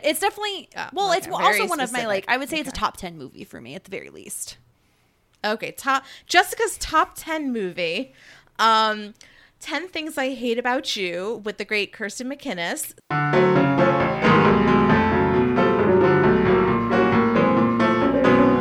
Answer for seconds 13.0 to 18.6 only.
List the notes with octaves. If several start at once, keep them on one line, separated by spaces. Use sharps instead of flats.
D3
F#3 A3 C4
C#3 C#4
F3 A3 C#4 F4
A1
G#2 D#3 G#3 A3 B3
G3
B1 G#3
B2 G#3
F2 A3
C#3 F#3
B2
G3 C4 F4 A4
G2 G#3
F#3
G3
D3 F3
B1 A3
A2 F#3 A#3
A#2
G3 A#3 C#4 F#4
A2 A#3
E3 G#3 C4
A#2
F3 A3
B1 C#4
C4
B2 G#3 B3 C#4
C#4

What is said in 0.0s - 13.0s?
It's definitely Yeah, well, okay, it's very also one of my like I would say it's a top 10 movie for me at the very least. Okay, top Jessica's top 10 movie. Um 10 Things I Hate About You with the great Kirsten McInnes.